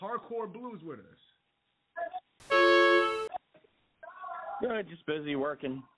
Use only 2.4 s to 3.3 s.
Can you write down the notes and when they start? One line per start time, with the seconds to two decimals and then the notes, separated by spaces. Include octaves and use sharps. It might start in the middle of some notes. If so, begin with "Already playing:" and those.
2.52 F4 A4 C#5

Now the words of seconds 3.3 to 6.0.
Good, just busy working.